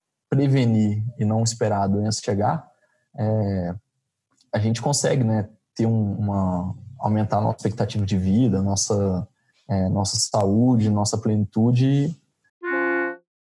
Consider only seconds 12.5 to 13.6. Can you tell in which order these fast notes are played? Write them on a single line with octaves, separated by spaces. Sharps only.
F4 F#4 C#4 F3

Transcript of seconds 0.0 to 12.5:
prevenir e não esperar a doença chegar, é, a gente consegue, né? Ter um, uma aumentar a nossa expectativa de vida, nossa é, nossa saúde, nossa plenitude,